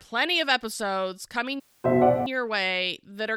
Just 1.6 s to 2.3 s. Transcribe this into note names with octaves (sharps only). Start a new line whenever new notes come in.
B2 C5 E5
D5 F#5